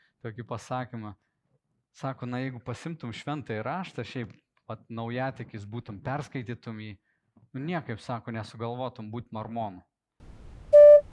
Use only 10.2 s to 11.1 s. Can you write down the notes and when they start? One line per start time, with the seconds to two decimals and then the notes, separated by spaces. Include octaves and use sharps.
10.72 D5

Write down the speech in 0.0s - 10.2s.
tokį pasakymą. Sako, na jeigu pasimtum šventąjį raštą, šiaip pat naujatikis būtum, perskaitytum jį, nu niekaip, sako, nesugalvotum būti mormonu.